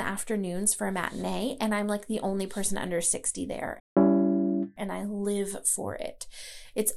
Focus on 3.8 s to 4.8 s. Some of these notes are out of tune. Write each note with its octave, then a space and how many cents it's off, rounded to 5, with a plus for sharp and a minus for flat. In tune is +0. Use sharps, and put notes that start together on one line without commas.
G3 +0 C#4 +25 E4 +25